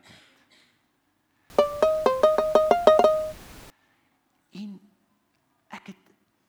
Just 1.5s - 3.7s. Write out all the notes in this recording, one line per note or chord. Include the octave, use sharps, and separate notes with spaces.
D5
D#5
C5
D#5
D#5
D#5
F5
D#5
F5
D#5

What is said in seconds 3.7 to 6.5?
En ek het